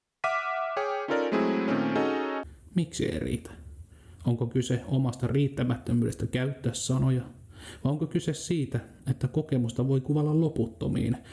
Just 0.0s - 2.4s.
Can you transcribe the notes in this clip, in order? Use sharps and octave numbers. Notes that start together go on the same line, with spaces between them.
E5 F#5 D6 F6 B6 D#7
G#4 C#5 G5 D6
C#4 D#4 F4 A4 A#4 D5
F#3 G#3 A3 C4 E4 G#4
A#2 D#3 A3 C4 C#4
C#4 D#4 F#4 G#4 A4 D#5